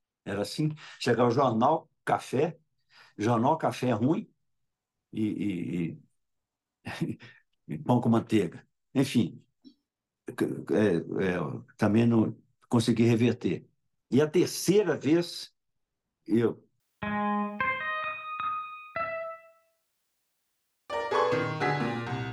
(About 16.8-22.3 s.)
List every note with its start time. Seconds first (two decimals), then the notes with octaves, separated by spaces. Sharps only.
17.03 G#3
17.60 C5
17.80 D#5
18.04 D#6
18.40 D#6
18.96 E5
20.90 A#4 D5
21.11 G#4 A4 B4 D5 C6 C#6
21.32 D#3
21.60 D3 F#4 G#4 B6
21.80 A#2
22.07 C2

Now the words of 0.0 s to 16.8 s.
Era assim. Chegava o jornal, café. Jornal, café ruim. E, e, e, e pão com manteiga. Enfim, é, é, também não consegui reverter. E a terceira vez, eu